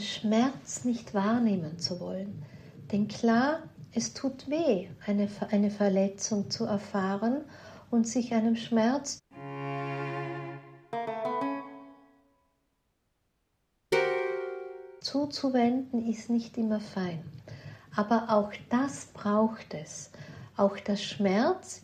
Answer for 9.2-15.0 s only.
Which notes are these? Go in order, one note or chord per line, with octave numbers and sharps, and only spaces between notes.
C#3 F4
A#3
A3
B3
C#4
F#4 G4 A#4 C5